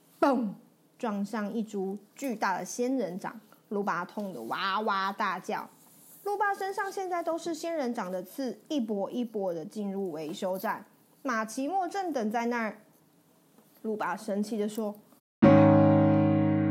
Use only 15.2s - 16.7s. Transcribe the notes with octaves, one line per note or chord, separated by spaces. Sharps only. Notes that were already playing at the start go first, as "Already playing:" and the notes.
G#2 D#3 C#4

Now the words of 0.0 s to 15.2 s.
嘣，撞上一株巨大的仙人掌，路霸痛得哇哇大叫。路霸身上现在都是仙人掌的刺，一波一波的进入维修站。马奇莫正等在那儿，路霸生气地说。